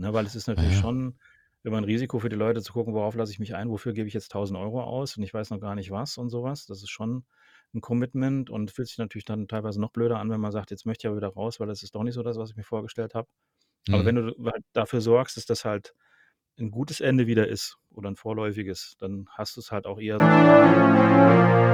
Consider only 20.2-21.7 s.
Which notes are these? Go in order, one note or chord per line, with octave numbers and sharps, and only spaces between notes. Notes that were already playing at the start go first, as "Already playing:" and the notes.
Already playing: A2 E3 D4
D4
A2 F3 C#4
C4
A#2 F3 A#3